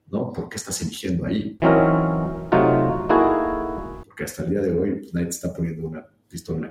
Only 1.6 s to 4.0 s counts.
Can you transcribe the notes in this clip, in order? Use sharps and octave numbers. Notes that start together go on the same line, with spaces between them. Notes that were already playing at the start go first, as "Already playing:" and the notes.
E3 F#3 C4 C#4 D#4 A#4
C3 F#3 A3 D#4 F4 F#4
A#3 D#4 E4 F#4 G#4 A4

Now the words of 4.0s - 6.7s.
Porque hasta el día de hoy pues, nadie te está poniendo una pistola en la